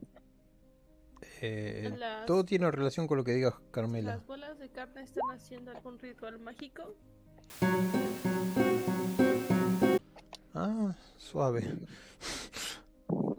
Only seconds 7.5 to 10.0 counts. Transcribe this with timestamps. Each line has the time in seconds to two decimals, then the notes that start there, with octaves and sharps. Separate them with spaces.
7.62 F#3
7.94 C4 F#4
8.25 F#3
8.56 C4 F#4
8.87 F#3
9.19 C4 F#4
9.50 F#3
9.81 C4 F#4